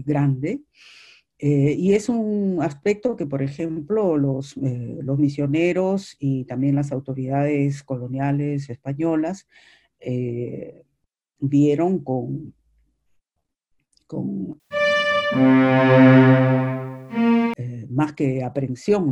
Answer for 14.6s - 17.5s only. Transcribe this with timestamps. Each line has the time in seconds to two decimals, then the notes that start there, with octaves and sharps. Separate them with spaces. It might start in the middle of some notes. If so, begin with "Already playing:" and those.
14.75 D5
15.35 C3
17.11 A#3